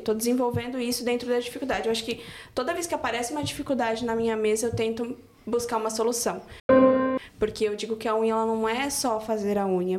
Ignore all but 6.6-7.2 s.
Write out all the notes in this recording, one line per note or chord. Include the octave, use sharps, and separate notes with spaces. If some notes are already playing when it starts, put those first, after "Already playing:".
C4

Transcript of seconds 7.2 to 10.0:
Porque eu digo que a unha ela não é só fazer a unha.